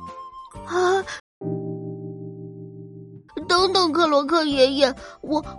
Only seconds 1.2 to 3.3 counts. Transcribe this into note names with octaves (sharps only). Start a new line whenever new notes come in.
A#2 E3 D4 D#4 G4